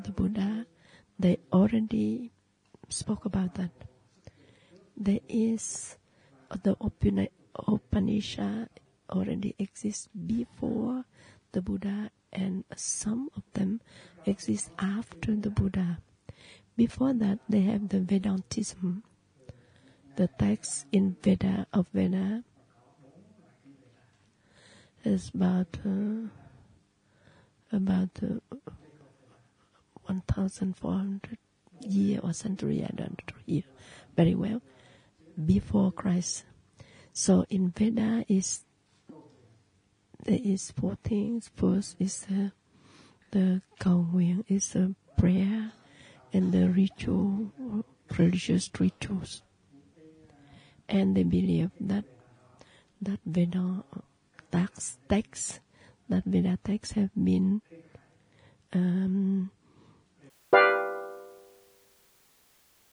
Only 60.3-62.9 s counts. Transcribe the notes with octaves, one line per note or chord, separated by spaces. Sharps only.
G4 B4 D5 F5